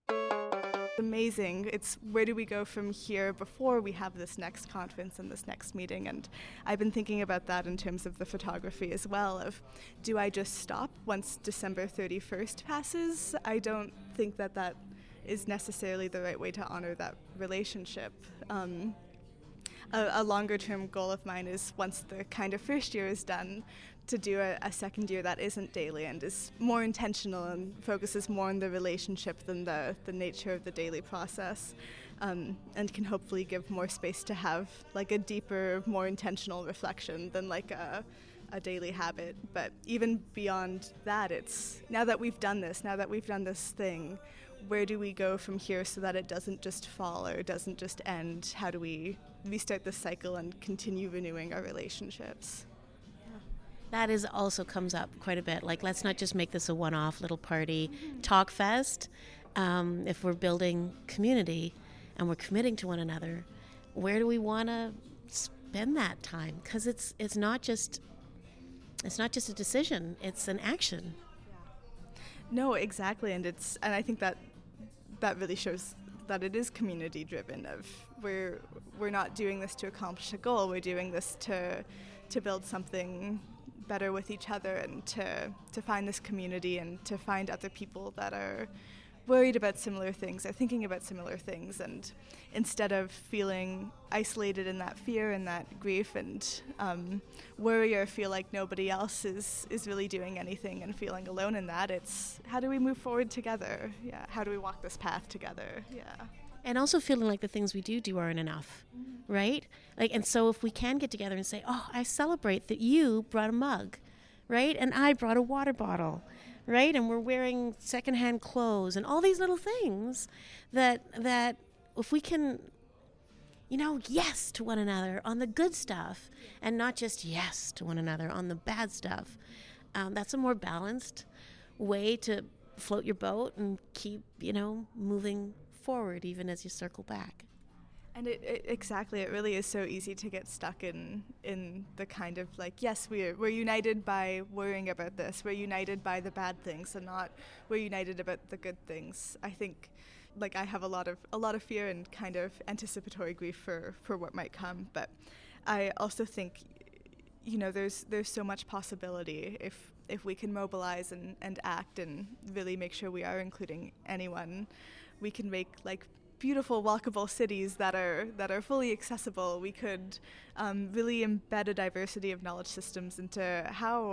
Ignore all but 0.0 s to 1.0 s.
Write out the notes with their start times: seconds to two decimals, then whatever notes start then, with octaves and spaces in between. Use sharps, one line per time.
0.09 A3 C#5
0.31 G#3
0.52 G3 D5
0.63 G3
0.74 G3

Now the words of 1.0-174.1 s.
amazing? It's where do we go from here before we have this next conference and this next meeting? And I've been thinking about that in terms of the photography as well of do I just stop once December 31st passes? I don't think that that is necessarily the right way to honor that relationship. Um, a, a longer term goal of mine is once the kind of first year is done, to do a, a, second year that isn't daily and is more intentional and focuses more on the relationship than the, the nature of the daily process um, and can hopefully give more space to have like a deeper more intentional reflection than like a, a daily habit. But even beyond that it's now that we've done this now that we've done this thing where do we go from here so that it doesn't just fall or doesn't just end? How do we restart the cycle and continue renewing our relationships? That is also comes up quite a bit. Like, let's not just make this a one-off little party mm-hmm. talk fest. Um, if we're building community and we're committing to one another, where do we want to spend that time because it's it's not just it's not just a decision; it's an action. No, exactly, and it's and I think that that really shows that it is community driven. Of we're we're not doing this to accomplish a goal; we're doing this to to build something better with each other and to to find this community and to find other people that are worried about similar things are thinking about similar things and instead of feeling isolated in that fear and that grief and um, worry or feel like nobody else is is really doing anything and feeling alone in that it's how do we move forward together? Yeah how do we walk this path together? Yeah. And also feeling like the things we do do aren't enough right? Like and so if we can get together and say oh i celebrate that you brought a mug right? And i brought a water bottle right? And we're wearing secondhand clothes and all these little things that that if we can you know, yes to one another on the good stuff and not just yes to one another on the bad stuff. Um, that's a more balanced way to float your boat and keep, you know, moving forward even as you circle back. And it, it, exactly, it really is so easy to get stuck in in the kind of like, yes, we're we're united by worrying about this. We're united by the bad things, and not we're united about the good things. I think, like, I have a lot of a lot of fear and kind of anticipatory grief for for what might come. But I also think, you know, there's there's so much possibility if if we can mobilize and and act and really make sure we are including anyone, we can make like beautiful walkable cities that are that are fully accessible. We could um, really embed a diversity of knowledge systems into how